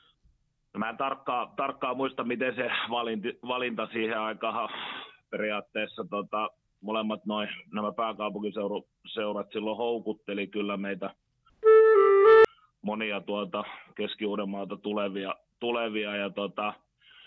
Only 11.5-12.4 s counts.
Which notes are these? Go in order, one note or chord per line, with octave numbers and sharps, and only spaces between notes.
A4
G4
A4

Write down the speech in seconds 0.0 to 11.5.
No mä en tarkkaan, tarkkaan muista, miten se valinti, valinta siihen aikaan periaatteessa tota, molemmat noin, nämä pääkaupunkiseurat silloin houkutteli kyllä meitä